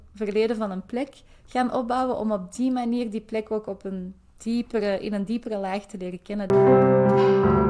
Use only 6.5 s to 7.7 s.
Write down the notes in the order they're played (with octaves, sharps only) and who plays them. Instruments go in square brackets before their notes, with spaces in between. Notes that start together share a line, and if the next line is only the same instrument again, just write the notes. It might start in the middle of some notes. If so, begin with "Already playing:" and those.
Already playing: [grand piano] C3 G3
C4
G3
D2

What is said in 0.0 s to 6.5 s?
verleden van een plek gaan opbouwen om op die manier die plek ook op een diepere, in een diepere laag te leren kennen.